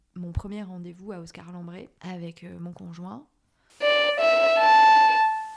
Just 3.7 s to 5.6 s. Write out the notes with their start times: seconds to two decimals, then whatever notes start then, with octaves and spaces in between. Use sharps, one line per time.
3.82 D5
4.20 E5
4.60 A5